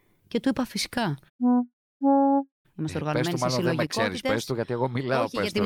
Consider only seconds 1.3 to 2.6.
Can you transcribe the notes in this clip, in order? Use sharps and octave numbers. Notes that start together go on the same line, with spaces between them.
B3
C#4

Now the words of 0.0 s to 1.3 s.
Και του είπα φυσικά.